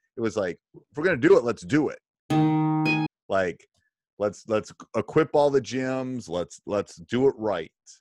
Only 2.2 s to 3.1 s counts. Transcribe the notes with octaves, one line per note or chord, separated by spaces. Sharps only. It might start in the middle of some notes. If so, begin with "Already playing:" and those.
D#3
G#5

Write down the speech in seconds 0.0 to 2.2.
It was like, if we're gonna do it, let's do it.